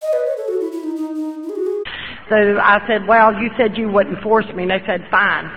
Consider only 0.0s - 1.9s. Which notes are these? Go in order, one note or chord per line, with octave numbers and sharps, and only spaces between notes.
D#5
B4
C#5
A4
F#4
E4
E4
D#4
D#4
D#4
E4
G#4
F#4
G#4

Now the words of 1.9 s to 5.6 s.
So I said, well, you said you wouldn't force me. And they said, fine.